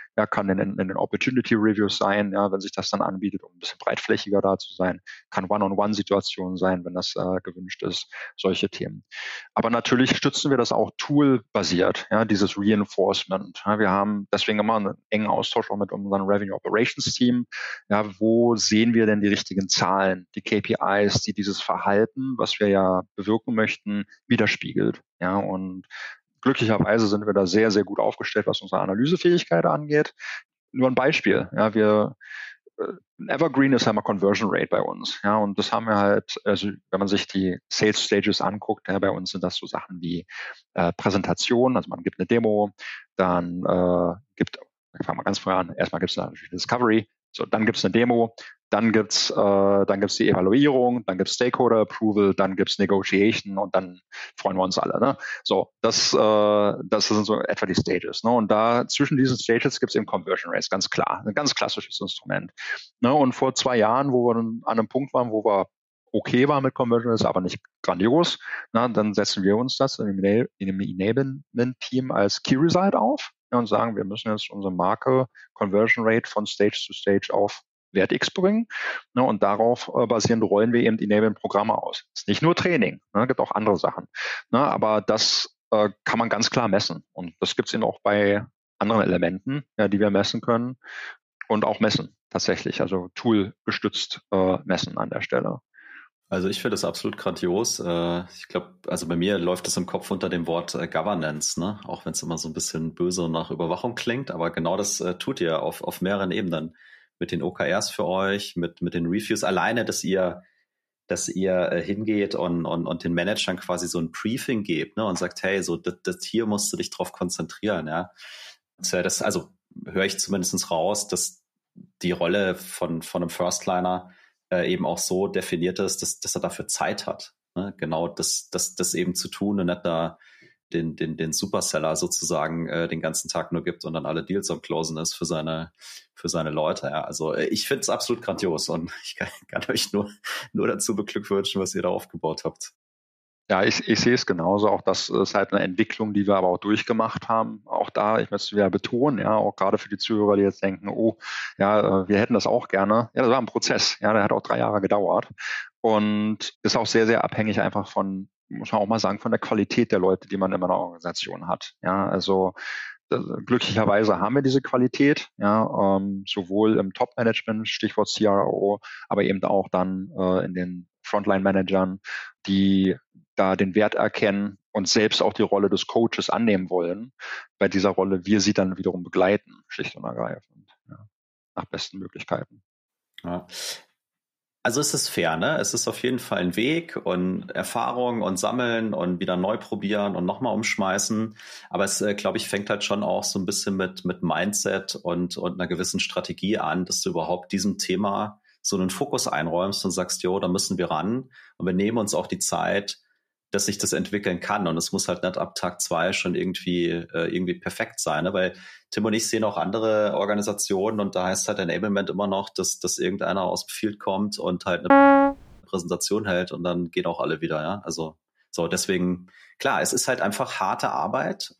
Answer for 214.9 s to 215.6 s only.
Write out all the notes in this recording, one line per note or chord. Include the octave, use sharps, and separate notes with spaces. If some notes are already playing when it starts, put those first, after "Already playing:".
Already playing: C#4